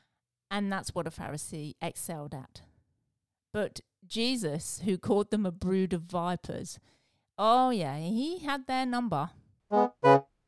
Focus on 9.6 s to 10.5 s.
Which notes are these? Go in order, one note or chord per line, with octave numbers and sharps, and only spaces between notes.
G#3 B3
C#3 B4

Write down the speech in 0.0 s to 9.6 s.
And that's what a Pharisee excelled at. But Jesus, who called them a brood of vipers, oh, yeah, he had their number.